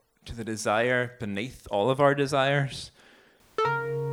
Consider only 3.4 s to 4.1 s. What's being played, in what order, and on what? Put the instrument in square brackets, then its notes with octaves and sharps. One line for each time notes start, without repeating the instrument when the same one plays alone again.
[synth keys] A4
[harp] C#3 [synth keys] A#4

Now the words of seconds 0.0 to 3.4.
to the desire beneath all of our desires.